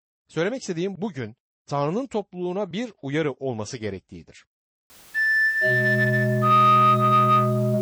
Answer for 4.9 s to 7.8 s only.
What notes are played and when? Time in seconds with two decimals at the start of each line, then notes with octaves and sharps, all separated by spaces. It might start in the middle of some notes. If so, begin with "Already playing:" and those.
5.14 A6
5.63 B2 G#3
6.42 D#6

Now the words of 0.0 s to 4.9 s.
Söylemek istediğim bugün Tanrı'nın topluluğuna bir uyarı olması gerektiğidir.